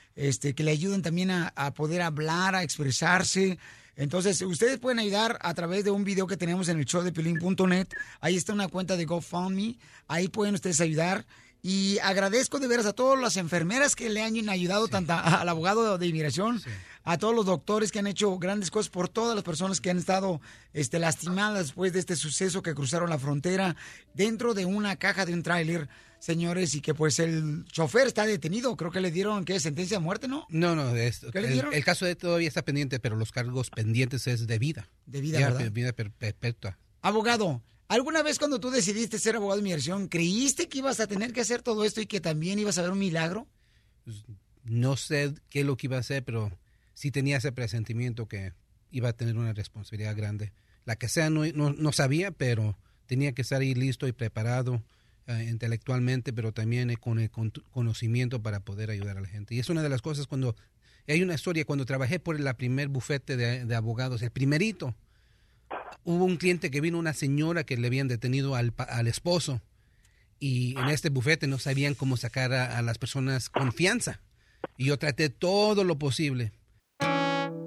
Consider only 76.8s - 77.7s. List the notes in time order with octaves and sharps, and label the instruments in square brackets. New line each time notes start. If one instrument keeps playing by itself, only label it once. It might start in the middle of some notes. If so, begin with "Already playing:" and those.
[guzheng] E3 D4 [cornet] C#4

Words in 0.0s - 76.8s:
este, que le ayuden también a, a poder hablar, a expresarse. Entonces, ustedes pueden ayudar a través de un video que tenemos en el show de Piolín.net. Ahí está una cuenta de GoFundMe. Ahí pueden ustedes ayudar. Y agradezco de veras a todas las enfermeras que le han ayudado, tanto al abogado de inmigración, a todos los doctores que han hecho grandes cosas por todas las personas que han estado este, lastimadas después de este suceso que cruzaron la frontera dentro de una caja de un tráiler, señores, y que pues el chofer está detenido. Creo que le dieron, ¿qué? Sentencia de muerte, ¿no? No, no, es- ¿Qué le el, dieron? el caso de todavía está pendiente, pero los cargos pendientes es de vida. De vida, Ya, ¿verdad? de vida per- perpetua. Abogado, ¿alguna vez cuando tú decidiste ser abogado de inmigración, creíste que ibas a tener que hacer todo esto y que también ibas a ver un milagro? No sé qué es lo que iba a hacer, pero sí tenía ese presentimiento que iba a tener una responsabilidad grande. La que sea, no, no, no sabía, pero tenía que estar ahí listo y preparado eh, intelectualmente, pero también eh, con el con- conocimiento para poder ayudar a la gente. Y es una de las cosas cuando... Hay una historia, cuando trabajé por el primer bufete de, abogados, el primerito, hubo un cliente que vino, una señora que le habían detenido al, esposo y en este bufete no sabían cómo sacar a, a las personas confianza. Y yo traté todo lo posible